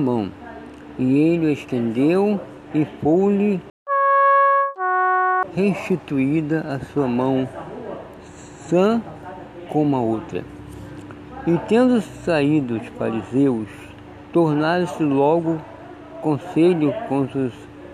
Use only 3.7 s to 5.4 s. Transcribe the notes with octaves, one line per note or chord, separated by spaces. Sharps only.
C#5
F#4